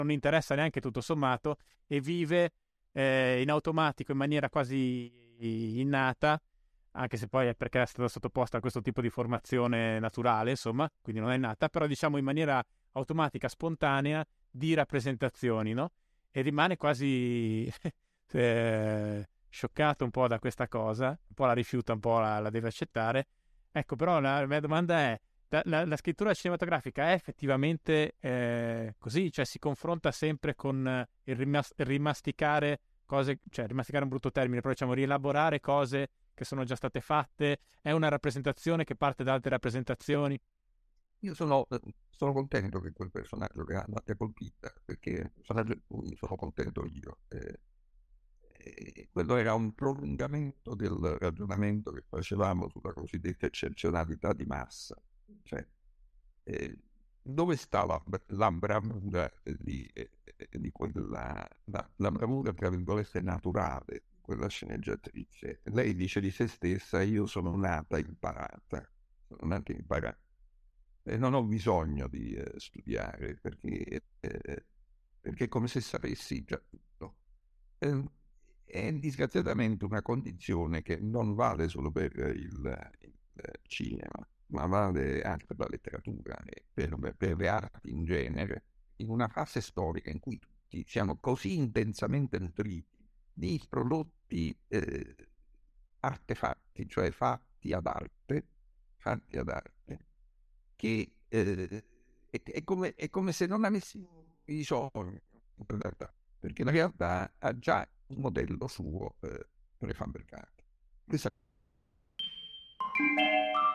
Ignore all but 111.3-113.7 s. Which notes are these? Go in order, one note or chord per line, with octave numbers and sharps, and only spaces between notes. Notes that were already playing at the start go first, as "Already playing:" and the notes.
G7
C6
D4 C7 D7
D#5 F#5 C7 E7 F7 G7
D6 E6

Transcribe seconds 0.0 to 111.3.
non interessa neanche tutto sommato, e vive eh, in automatico, in maniera quasi innata, anche se poi è perché è stata sottoposta a questo tipo di formazione naturale, insomma, quindi non è nata, però diciamo in maniera automatica, spontanea, di rappresentazioni, no? E rimane quasi eh, scioccato un po' da questa cosa, un po' la rifiuta, un po' la, la deve accettare, Ecco, però la mia domanda è, la, la, scrittura cinematografica è effettivamente eh, così? Cioè si confronta sempre con il, rimas- rimasticare cose, cioè rimasticare un brutto termine, però diciamo rielaborare cose che sono già state fatte? È una rappresentazione che parte da altre rappresentazioni? Io sono, sono contento che quel personaggio che abbia colpita, perché di cui sono contento io. Eh, quello era un prolungamento del ragionamento che facevamo sulla cosiddetta eccezionalità di massa. Cioè, eh, dove sta la, la bravura di, eh, di quella, la, la, bravura, tra virgolette, naturale di quella sceneggiatrice? Lei dice di se stessa, io sono nata imparata, sono nata imparata. E non ho bisogno di eh, studiare perché, eh, perché è come se sapessi già tutto. Eh, è disgraziatamente una condizione che non vale solo per il, il cinema, ma vale anche per la letteratura e per, per, le arti in genere, in una fase storica in cui tutti siamo così intensamente nutriti di prodotti eh, artefatti, cioè fatti ad arte, fatti ad arte, che eh, è, è, come, è come se non avessimo bisogno, perché la realtà ha già un modello suo eh, prefabbricato. Questa